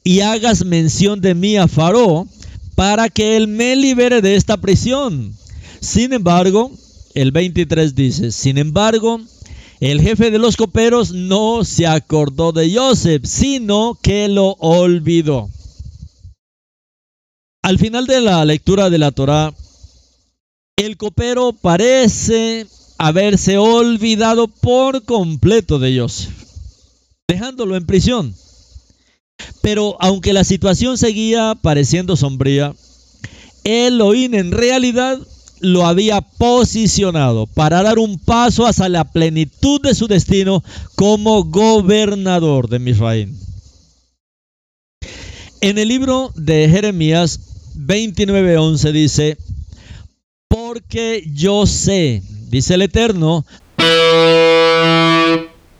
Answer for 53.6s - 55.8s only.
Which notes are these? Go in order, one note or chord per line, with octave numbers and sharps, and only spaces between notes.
E4 B4